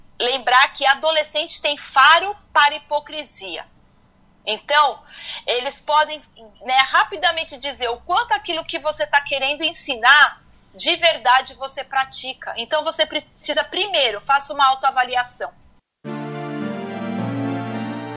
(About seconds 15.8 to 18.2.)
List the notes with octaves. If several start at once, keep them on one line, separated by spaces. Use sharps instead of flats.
D3 A3 D4 F4
D5 F5
A2 G3 A#3 D5 F5
E5 G5
A#2 F3 A3 C#4
F5 A5
A#2 A3 D4 G5 A#5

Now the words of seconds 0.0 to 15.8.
lembrar que adolescente tem faro para hipocrisia. Então, eles podem né, rapidamente dizer o quanto aquilo que você está querendo ensinar de verdade você pratica. Então, você precisa primeiro, faça uma autoavaliação.